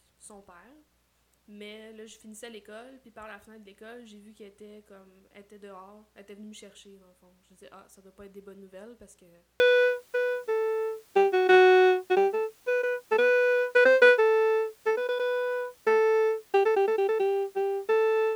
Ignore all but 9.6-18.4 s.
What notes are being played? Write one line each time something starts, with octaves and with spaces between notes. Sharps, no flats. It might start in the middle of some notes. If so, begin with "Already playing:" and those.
Already playing: B4
B4
A4
G4
F#4
F#4
F#4
G4
A4
B4
B4
A4
B4
B4
C5
B4
A4
A4
B4
B4
B4
A4
G4
A4
G4
A4
G4
A4
G4
G4
A4